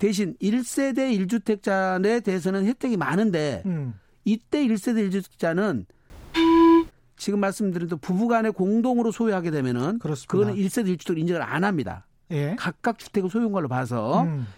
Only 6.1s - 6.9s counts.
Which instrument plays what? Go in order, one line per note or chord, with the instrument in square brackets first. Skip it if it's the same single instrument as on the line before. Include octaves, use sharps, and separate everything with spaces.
[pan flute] E4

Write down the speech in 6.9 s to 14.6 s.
지금 말씀드린 또 부부간에 공동으로 소유하게 되면은 그렇습니다. 그거는 1세대 1주택 인정을 안 합니다. 예. 각각 주택을 소유한 걸로 봐서 음.